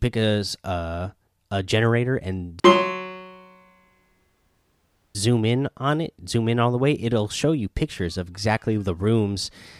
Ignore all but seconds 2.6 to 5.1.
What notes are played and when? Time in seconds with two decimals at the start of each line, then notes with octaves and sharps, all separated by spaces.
2.64 F#3 C6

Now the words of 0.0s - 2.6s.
pick a, a, a generator and